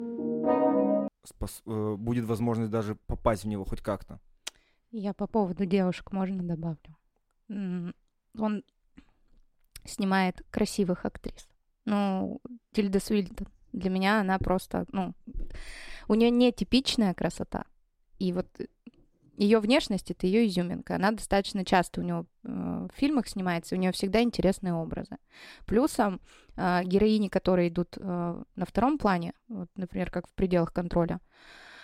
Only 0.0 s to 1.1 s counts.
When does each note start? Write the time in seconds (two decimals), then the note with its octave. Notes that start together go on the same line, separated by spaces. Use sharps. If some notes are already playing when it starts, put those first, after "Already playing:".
Already playing: A#3
0.18 D#3
0.44 B3 C#4 D#4
0.69 G#3